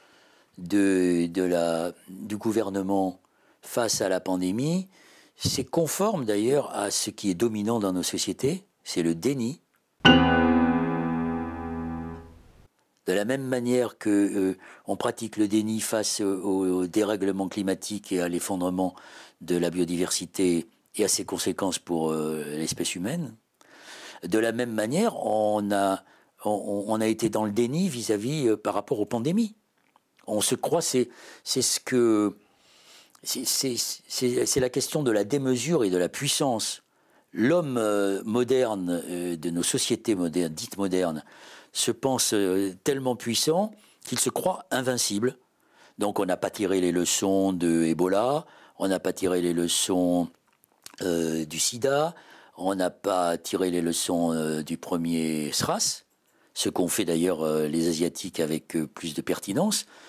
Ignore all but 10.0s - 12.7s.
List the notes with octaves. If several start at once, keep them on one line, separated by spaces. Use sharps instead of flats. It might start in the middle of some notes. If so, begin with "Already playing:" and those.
E2 C4 F#6 F7 F#7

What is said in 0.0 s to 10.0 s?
du gouvernement face à la pandémie, c'est conforme d'ailleurs à ce qui est dominant dans nos sociétés, c'est le déni.